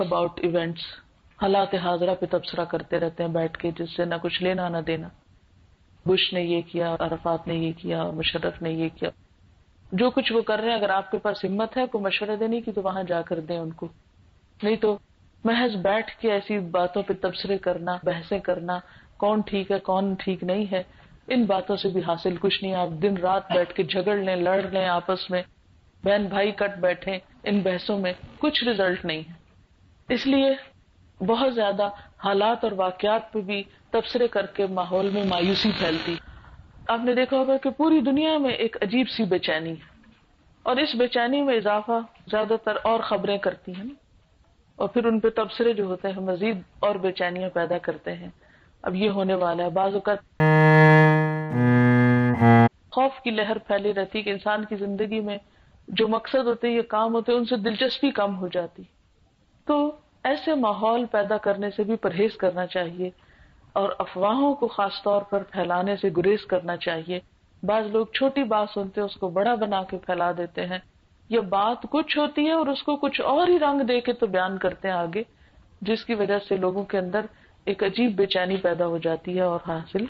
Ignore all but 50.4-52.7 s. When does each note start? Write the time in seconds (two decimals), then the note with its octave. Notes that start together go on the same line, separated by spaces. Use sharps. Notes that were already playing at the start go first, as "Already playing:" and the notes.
Already playing: D#3
51.53 B2
52.37 A#2